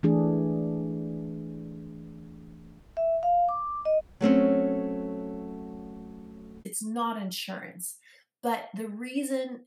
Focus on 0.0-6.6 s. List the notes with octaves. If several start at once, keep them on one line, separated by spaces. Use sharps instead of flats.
E3 A3 D4 G#4
E5
F5
D6
D#5
F#3 A3 C4 C#4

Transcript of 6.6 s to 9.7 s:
it's not insurance. But the reason